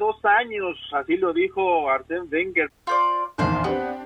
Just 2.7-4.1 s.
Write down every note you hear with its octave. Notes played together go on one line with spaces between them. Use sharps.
F4 C5 D5
A#1 E2 D#3 D4 C5 F5
B3 C4 D4 G4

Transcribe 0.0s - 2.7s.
dos años, así lo dijo Arsène Wenger